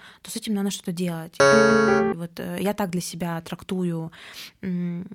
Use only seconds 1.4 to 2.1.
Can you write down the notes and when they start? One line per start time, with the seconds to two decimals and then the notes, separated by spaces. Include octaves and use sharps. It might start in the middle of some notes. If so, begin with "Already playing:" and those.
Already playing: C#3 C#5
1.52 A3
1.70 A3
1.88 G4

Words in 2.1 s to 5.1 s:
И вот э, я так для себя трактую